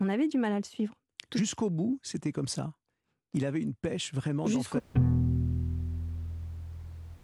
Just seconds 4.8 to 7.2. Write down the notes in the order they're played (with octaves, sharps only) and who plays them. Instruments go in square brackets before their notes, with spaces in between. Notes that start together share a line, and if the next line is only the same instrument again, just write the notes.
[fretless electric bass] E1 B2